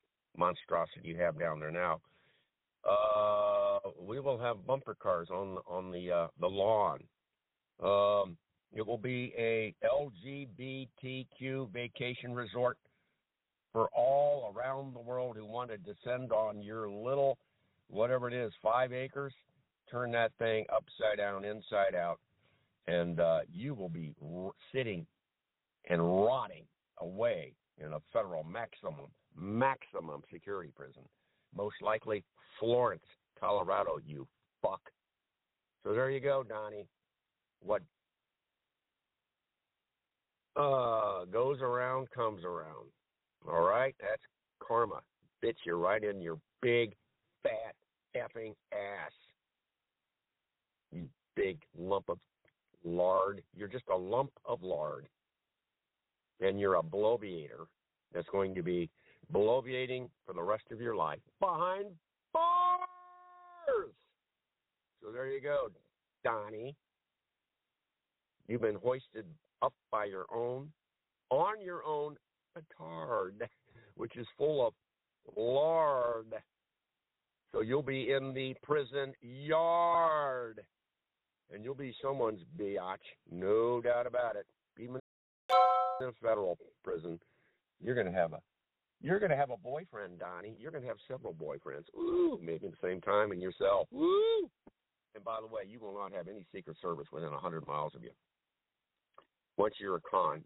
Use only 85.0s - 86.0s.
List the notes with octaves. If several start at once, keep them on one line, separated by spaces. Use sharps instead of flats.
C5 F#5 C6 E6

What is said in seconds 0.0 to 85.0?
monstrosity you have down there now. Uh, we will have bumper cars on on the uh, the lawn. Um, it will be a LGBTQ vacation resort for all around the world who want to descend on your little, whatever it is, five acres. Turn that thing upside down, inside out, and uh, you will be r- sitting and rotting away in a federal maximum, maximum security prison. Most likely Florence, Colorado, you fuck. So there you go, Donnie. What uh, goes around comes around. All right? That's karma. Bitch You're right in your big, fat, effing ass. You big lump of lard. You're just a lump of lard and you're a bloviator that's going to be bloviating for the rest of your life behind bars. So there you go, Donnie. You've been hoisted up by your own, on your own petard, which is full of lard. So you'll be in the prison yard. And you'll be someone's biatch, no doubt about it. Even